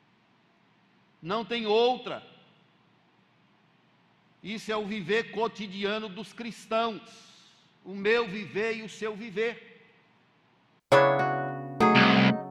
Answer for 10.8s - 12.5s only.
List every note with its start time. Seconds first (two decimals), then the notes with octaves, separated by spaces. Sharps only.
10.92 C#3 F#3 B3 D4 E4 C#5
11.19 F#4
11.80 F#3 A3 D#4 G#4
11.95 C2 A4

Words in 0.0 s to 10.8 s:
não tem outra. Isso é o viver cotidiano dos cristãos, o meu viver e o seu viver.